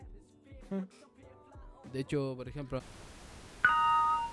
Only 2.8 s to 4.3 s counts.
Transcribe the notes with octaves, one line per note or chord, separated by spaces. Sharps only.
A#5 D#6 F#6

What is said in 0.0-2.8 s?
De hecho, por ejemplo,